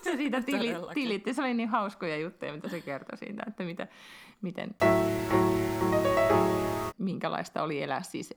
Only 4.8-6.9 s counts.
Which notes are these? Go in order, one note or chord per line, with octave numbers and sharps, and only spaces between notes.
A2 F#3 E5
A2 F#3
A2 F#3
D#5
C#5
E5
A2 F#3 G#4